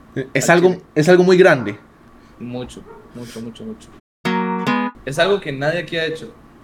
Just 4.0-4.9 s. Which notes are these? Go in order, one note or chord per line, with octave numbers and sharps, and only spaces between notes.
F#3 A#3
G#3 B3